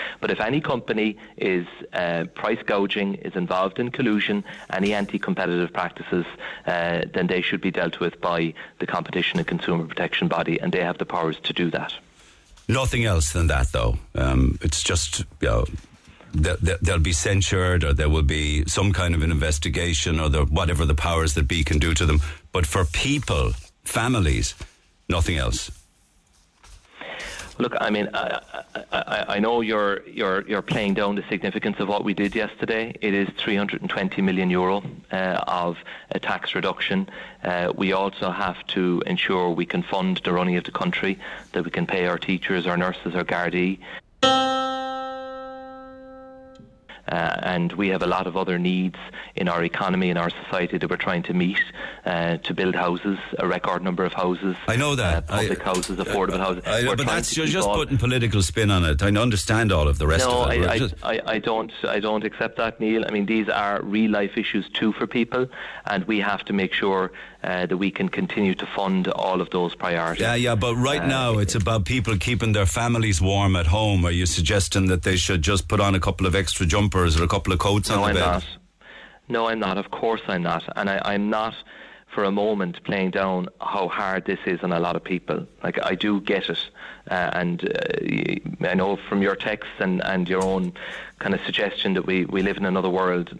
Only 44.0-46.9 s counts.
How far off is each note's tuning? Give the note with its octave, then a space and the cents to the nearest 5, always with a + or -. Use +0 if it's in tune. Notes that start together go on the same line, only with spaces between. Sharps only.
C4 +10